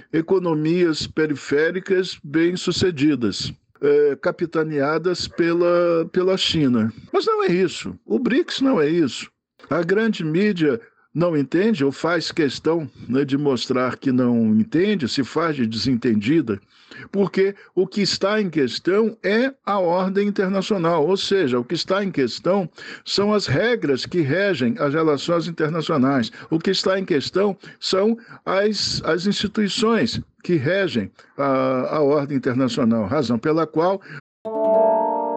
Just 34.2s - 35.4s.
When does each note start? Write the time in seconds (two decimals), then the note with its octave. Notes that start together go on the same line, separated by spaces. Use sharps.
34.45 A3
34.55 D4
34.64 G3
34.74 A#3